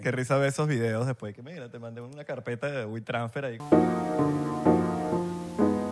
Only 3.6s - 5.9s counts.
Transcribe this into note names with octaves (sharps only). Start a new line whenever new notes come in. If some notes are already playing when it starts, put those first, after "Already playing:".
Already playing: D3
F3 A#3 D#4 F#4
D3
F3 A#3 D#4 F#4
F3
G#3 B3 D#4